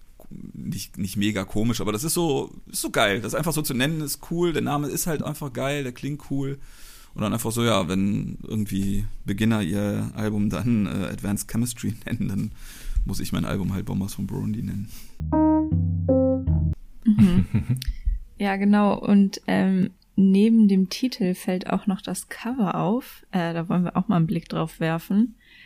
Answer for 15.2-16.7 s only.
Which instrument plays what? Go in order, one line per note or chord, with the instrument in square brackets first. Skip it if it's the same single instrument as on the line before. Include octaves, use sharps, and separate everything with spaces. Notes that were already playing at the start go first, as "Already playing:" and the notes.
Already playing: [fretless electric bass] D#2 D#3 G3
[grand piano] D#4
[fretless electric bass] F#2 E3 B3
[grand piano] C4
[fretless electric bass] E1 E2 D#3